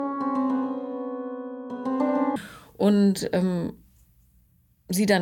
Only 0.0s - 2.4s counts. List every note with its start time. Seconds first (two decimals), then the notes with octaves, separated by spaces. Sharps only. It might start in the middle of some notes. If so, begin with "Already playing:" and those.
Already playing: C#4
0.20 C4
0.35 C4
0.50 B3
1.70 B3
1.85 C4
2.00 D4
2.15 C#4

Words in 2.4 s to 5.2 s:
Und ähm, sie dann